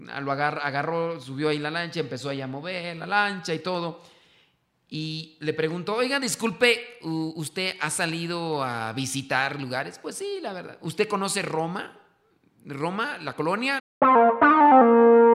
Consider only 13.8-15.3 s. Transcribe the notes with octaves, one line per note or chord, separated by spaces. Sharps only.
C4
A#3
D4
D#4
D4
C4
A#3